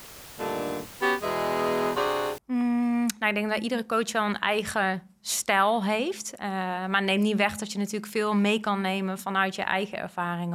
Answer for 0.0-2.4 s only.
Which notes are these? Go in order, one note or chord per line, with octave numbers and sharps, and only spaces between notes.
G2 A#2 D3 D#3 A3
B3 C#4 F#4 G4
E2 B2 G#3 G#4 E5
C3 D4 F#4 G#4